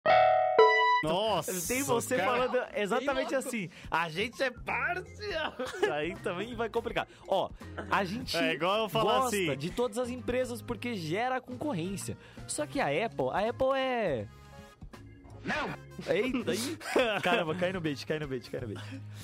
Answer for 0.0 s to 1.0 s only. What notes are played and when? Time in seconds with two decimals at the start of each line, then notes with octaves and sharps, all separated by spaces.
0.06 D#5 E5 F#5
0.59 A4 B5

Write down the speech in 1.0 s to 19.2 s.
nossa, Tem você cara. falando exatamente assim. A gente é parcial. Aí também vai complicar. Ó, a gente É igual eu falar gosta assim. de todas as empresas porque gera concorrência. Só que a Apple, a Apple é. Não! Eita. Caramba, cai no bait, cai no bait, cai no bait.